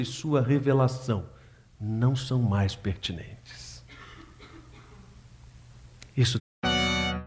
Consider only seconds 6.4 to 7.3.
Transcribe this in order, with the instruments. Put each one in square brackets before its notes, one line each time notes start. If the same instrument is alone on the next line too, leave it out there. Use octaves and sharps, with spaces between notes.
[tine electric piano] D#2 F#3 [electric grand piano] B2 [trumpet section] D5 F#5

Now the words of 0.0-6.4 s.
e sua revelação não são mais pertinentes. Isso